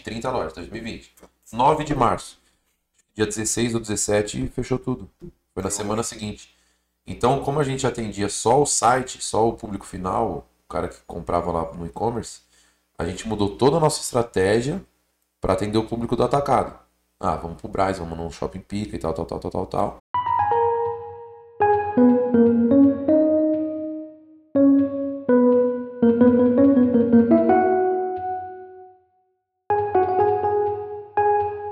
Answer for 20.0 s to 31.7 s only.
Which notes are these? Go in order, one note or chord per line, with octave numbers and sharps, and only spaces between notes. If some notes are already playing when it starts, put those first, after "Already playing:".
B5
A#5
G#5
A#4 A#5
G#4 G#5
B3 B4
A#3 A#4
C#4 C#5
D#4 D#5
C#4 C#5
B3 B4
A#3 A#4
B3 B4
B3 B4
C#4 C#5
B3 B4
A#3 A#4
A#3 A#4
E4 E5
F#4 F#5
G#4 G#5
F#4 F#5
F#5
G#4 G#5
G#4 G#5
G#4 G#5